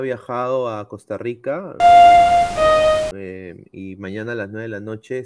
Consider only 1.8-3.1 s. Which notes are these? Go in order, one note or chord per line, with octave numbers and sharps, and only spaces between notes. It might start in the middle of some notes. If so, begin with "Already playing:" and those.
Already playing: F5
D#5